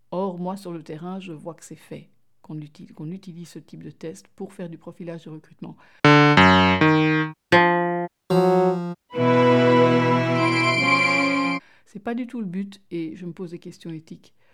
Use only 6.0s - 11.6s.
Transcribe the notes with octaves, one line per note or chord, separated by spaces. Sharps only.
D3
F#2
D#3
F3
F3 F#3
B2 E3 E4 B4 B5
C6 D7
F3 C#4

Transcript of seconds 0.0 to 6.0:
Or, moi, sur le terrain, je vois que c'est fait, qu'on utilise, qu'on utilise ce type de test pour faire du profilage de recrutement.